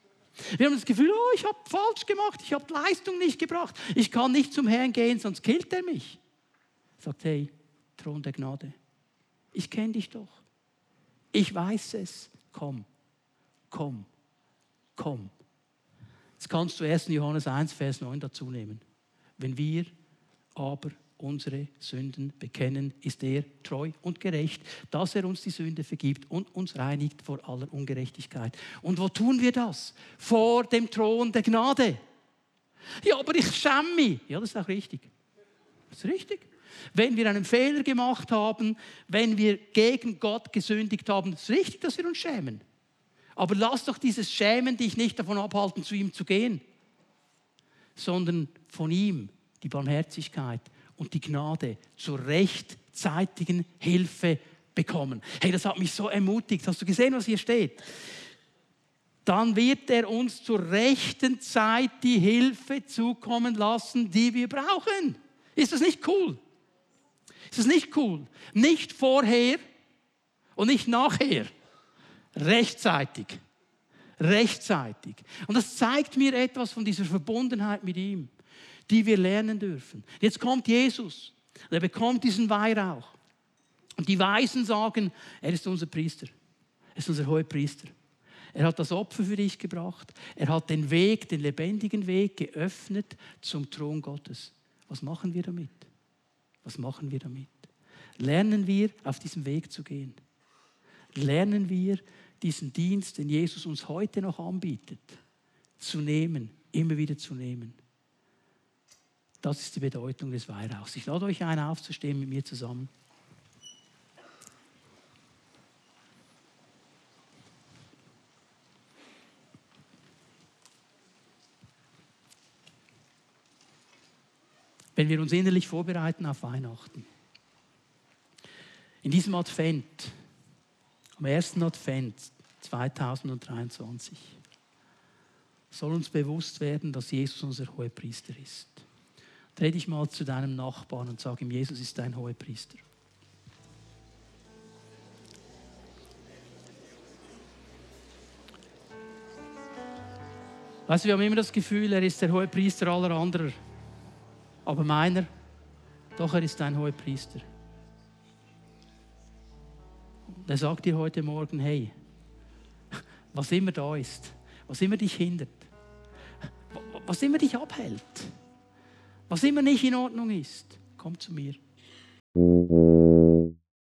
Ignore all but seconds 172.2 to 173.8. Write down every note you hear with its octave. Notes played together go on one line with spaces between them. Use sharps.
F2
E2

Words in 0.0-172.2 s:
Wir haben das Gefühl, oh, ich habe falsch gemacht, ich habe Leistung nicht gebracht. Ich kann nicht zum Herrn gehen, sonst killt er mich. Sagt, hey, Thron der Gnade. Ich kenne dich doch. Ich weiß es. Komm, komm, komm. Jetzt kannst du 1. Johannes 1, Vers 9 dazu nehmen. Wenn wir aber unsere Sünden bekennen, ist er treu und gerecht, dass er uns die Sünde vergibt und uns reinigt vor aller Ungerechtigkeit. Und wo tun wir das? Vor dem Thron der Gnade. Ja, aber ich schäme mich. Ja, das ist auch richtig. Das ist richtig. Wenn wir einen Fehler gemacht haben, wenn wir gegen Gott gesündigt haben, ist es richtig, dass wir uns schämen. Aber lass doch dieses Schämen dich nicht davon abhalten, zu ihm zu gehen, sondern von ihm die Barmherzigkeit und die Gnade zur rechtzeitigen Hilfe bekommen. Hey, das hat mich so ermutigt. Hast du gesehen, was hier steht? Dann wird er uns zur rechten Zeit die Hilfe zukommen lassen, die wir brauchen. Ist das nicht cool? Ist das nicht cool? Nicht vorher und nicht nachher. Rechtzeitig. Rechtzeitig. Und das zeigt mir etwas von dieser Verbundenheit mit ihm, die wir lernen dürfen. Jetzt kommt Jesus. Er bekommt diesen Weihrauch. Und die Weisen sagen, er ist unser Priester. Er ist unser hoher Priester. Er hat das Opfer für dich gebracht. Er hat den Weg, den lebendigen Weg geöffnet zum Thron Gottes. Was machen wir damit? Was machen wir damit? Lernen wir, auf diesem Weg zu gehen? Lernen wir, diesen Dienst, den Jesus uns heute noch anbietet, zu nehmen, immer wieder zu nehmen? Das ist die Bedeutung des Weihrauchs. Ich lade euch ein, aufzustehen mit mir zusammen. Wenn wir uns innerlich vorbereiten auf Weihnachten. In diesem Advent, am ersten Advent 2023, soll uns bewusst werden, dass Jesus unser Hohepriester ist. Dreh dich mal zu deinem Nachbarn und sag ihm, Jesus ist dein Hohepriester. Weißt du, wir haben immer das Gefühl, er ist der Hohepriester aller anderen. Aber meiner, doch er ist ein hoher Priester. Und er sagt dir heute Morgen, hey, was immer da ist, was immer dich hindert, was immer dich abhält, was immer nicht in Ordnung ist, komm zu mir.